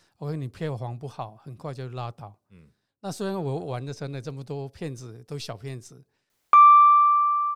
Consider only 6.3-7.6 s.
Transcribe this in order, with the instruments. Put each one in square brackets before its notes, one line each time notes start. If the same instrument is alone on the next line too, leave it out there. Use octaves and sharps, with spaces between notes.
[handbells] D6